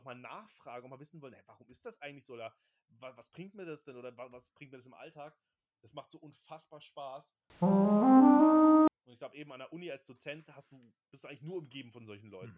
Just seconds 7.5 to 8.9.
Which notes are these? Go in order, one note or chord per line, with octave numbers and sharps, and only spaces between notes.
F3
G3
G#3
C4
D4
D#4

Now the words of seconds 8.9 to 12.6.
Und ich glaube, eben an der Uni als Dozent hast du, bist du eigentlich nur umgeben von solchen Leuten.